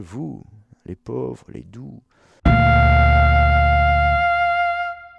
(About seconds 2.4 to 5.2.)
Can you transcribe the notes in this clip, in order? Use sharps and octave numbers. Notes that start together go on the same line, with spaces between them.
D2 A#2 F5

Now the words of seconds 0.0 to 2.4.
vous, les pauvres, les doux,